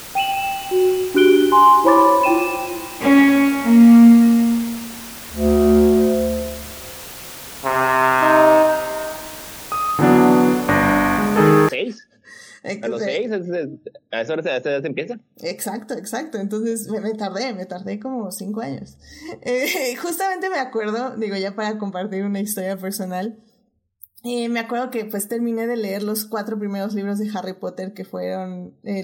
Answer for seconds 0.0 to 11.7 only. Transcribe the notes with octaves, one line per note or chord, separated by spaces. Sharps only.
G5 D#7 E7 F#7
F#4
D4 F#4 G4 F#6 D7 G7
G#5 C6
E4 C5 C#5 B5 D6 A6
E4 F4 G5 D#7 E7
C#4
A#3
D2
C3
D#4
D#6
D3 E3 F#3 B3 D4
G1 D4 A#6
G#3
D#3 D#4 G#4 A4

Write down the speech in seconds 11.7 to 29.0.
6. A los 6, a esa hora se, empieza. Exacto, exacto. Entonces me, me, tardé, me tardé como 5 años. Eh, justamente me acuerdo, digo, ya para compartir una historia personal. Eh, me acuerdo que pues terminé de leer los cuatro primeros libros de Harry Potter que fueron eh,